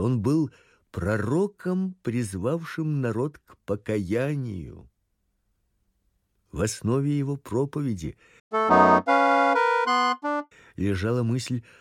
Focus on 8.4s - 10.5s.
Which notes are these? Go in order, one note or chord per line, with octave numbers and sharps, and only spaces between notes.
A3 A4
F#2 F#3 A3 B3 D#4
C#4 B4 F5
A#4 B4
B3 C6 F#6
D4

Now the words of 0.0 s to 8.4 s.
Он был пророком, призвавшим народ к покаянию. В основе его проповеди